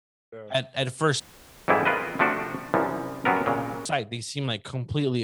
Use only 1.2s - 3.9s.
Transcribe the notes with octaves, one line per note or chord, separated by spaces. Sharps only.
F2 G#2 E3 G3 E4 G#4
F4 A#4 B4 D#5
C3 F3 A3 D4 F#4
C2 F#2 E3 F3
F#2 C3 B3 A#4
A#2 C#3 G#3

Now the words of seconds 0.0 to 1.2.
Yeah. at, at first